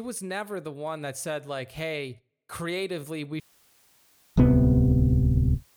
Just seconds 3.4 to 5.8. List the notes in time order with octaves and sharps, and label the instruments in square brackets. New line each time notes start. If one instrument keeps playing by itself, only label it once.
[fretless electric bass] D1 C2 C3 B3